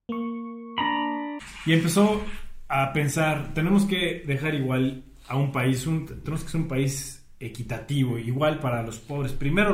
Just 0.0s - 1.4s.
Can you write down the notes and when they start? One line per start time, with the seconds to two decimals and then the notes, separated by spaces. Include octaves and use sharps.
0.09 A#3 C#6
0.78 D4 A#5 B5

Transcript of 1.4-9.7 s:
y empezó a pensar: tenemos que dejar igual a un país, un- tenemos que ser un país equitativo, igual para los pobres. Primero